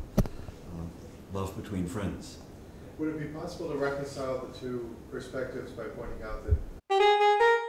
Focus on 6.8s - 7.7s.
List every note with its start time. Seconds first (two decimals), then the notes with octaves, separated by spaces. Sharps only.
6.90 G4
7.00 G#4
7.20 G#4
7.40 A#4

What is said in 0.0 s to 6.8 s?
uh, love between friends. Would it be possible to reconcile the two perspectives by pointing out that